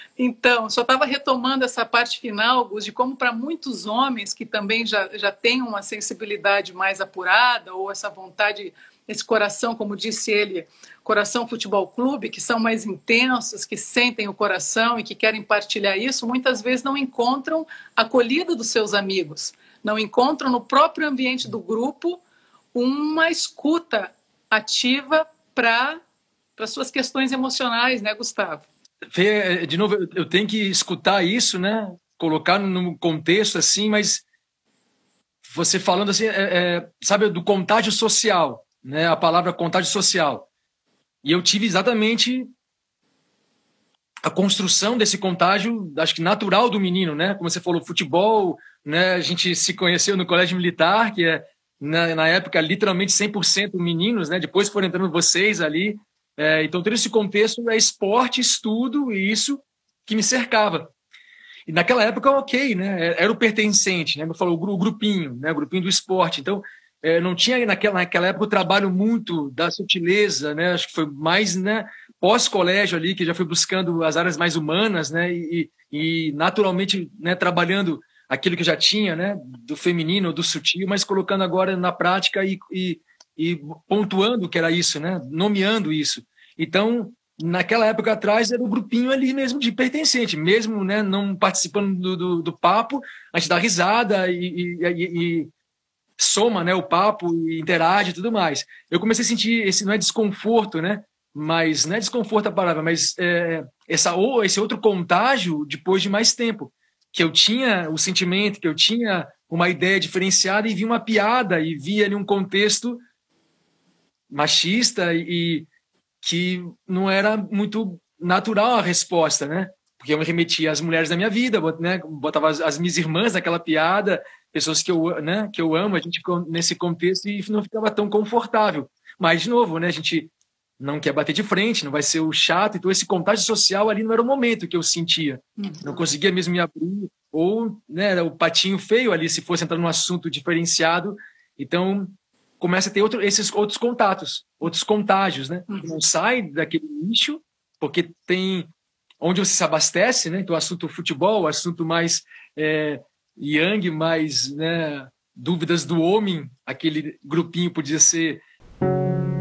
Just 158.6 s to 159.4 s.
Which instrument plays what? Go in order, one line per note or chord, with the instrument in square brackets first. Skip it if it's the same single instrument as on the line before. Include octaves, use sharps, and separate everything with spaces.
[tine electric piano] C#3 [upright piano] F#3
[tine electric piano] F3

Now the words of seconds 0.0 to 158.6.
Então, só estava retomando essa parte final, Gus, de como para muitos homens que também já, já têm uma sensibilidade mais apurada, ou essa vontade, esse coração, como disse ele, coração futebol clube, que são mais intensos, que sentem o coração e que querem partilhar isso, muitas vezes não encontram acolhida dos seus amigos, não encontram no próprio ambiente do grupo uma escuta ativa para suas questões emocionais, né, Gustavo? Fê, de novo, eu tenho que escutar isso, né? Colocar no contexto assim, mas você falando assim, é, é, sabe, do contágio social, né? A palavra contágio social. E eu tive exatamente a construção desse contágio, acho que natural do menino, né? Como você falou, futebol, né? A gente se conheceu no colégio militar, que é na, na época literalmente 100% meninos, né? Depois foram entrando vocês ali. É, então, todo esse contexto é esporte, estudo e isso que me cercava. E naquela época, ok, né? Era o pertencente, né? Eu falo o grupinho, né? O grupinho do esporte. Então, é, não tinha naquela, naquela época o trabalho muito da sutileza, né? Acho que foi mais, né? Pós-colégio ali, que já foi buscando as áreas mais humanas, né? E, e naturalmente, né? Trabalhando aquilo que já tinha, né, do feminino, do sutil, mas colocando agora na prática e, e, e pontuando que era isso, né, nomeando isso. Então, naquela época atrás era o um grupinho ali mesmo de pertencente, mesmo né, não participando do, do, do papo, a gente dá risada e, e, e, soma né, o papo e interage e tudo mais. Eu comecei a sentir esse, não é desconforto, né, mas não é desconforto a palavra, mas é, essa, ou esse outro contágio depois de mais tempo que eu tinha o sentimento, que eu tinha uma ideia diferenciada e vi uma piada e vi ali um contexto machista e que não era muito natural a resposta, né? Porque eu me remetia às mulheres da minha vida, né? botava as, as minhas irmãs naquela piada, pessoas que eu, né, que eu amo, a gente nesse contexto e não ficava tão confortável. Mas, de novo, né, a gente não quer bater de frente, não vai ser o chato. Então, esse contágio social ali não era o momento que eu sentia. Uhum. Não conseguia mesmo me abrir. Ou né, era o patinho feio ali, se fosse entrar num assunto diferenciado. Então, começa a ter outro, esses outros contatos, outros contágios, né? Uhum. Não sai daquele nicho, porque tem onde você se abastece, né? Então, assunto futebol, assunto mais é, yang, mais né, dúvidas do homem, aquele grupinho podia ser